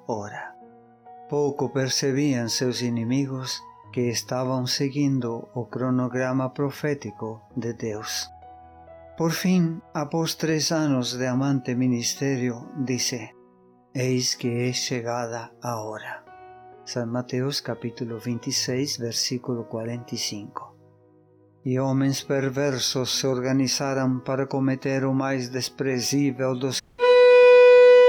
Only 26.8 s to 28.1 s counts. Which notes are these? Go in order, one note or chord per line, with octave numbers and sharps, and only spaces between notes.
B4